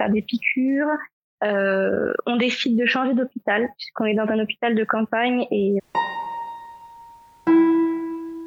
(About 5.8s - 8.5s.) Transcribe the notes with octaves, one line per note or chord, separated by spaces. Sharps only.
A#5
E4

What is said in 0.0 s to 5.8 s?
faire des piqûres. Euh, on décide de changer d'hôpital, puisqu'on est dans un hôpital de campagne et